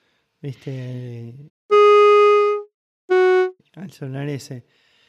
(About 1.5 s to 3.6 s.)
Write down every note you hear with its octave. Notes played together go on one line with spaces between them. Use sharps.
G#4
F#4